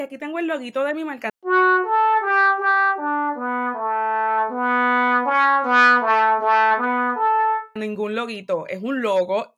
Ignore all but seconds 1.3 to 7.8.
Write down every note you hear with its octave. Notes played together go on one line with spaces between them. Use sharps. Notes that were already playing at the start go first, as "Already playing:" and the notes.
F#4
A4
G4
G4
D4
B3
A3
B3
C#4
B3
A3
A3
B3
A4